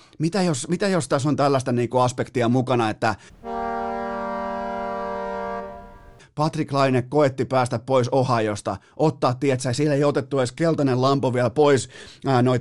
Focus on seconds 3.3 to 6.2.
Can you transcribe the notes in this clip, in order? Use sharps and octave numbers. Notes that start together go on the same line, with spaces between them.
G3 A#3